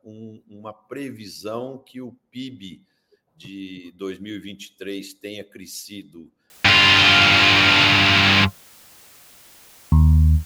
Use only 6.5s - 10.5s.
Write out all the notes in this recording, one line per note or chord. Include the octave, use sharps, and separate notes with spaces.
G2 F4
D#2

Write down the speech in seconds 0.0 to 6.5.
um, uma previsão que o PIB de 2023 tenha crescido